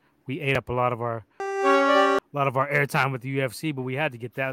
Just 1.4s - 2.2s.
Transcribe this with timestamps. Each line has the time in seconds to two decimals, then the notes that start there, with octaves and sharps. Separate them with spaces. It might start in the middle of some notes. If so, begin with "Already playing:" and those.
Already playing: G4
1.64 C#4 C#5
1.88 D5
1.95 G4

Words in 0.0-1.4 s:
We ate up a lot of our a